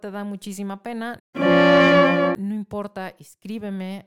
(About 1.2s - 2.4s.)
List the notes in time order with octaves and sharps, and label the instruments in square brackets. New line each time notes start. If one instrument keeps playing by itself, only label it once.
[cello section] F3 [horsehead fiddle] C#4 D5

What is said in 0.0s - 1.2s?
te da muchísima pena,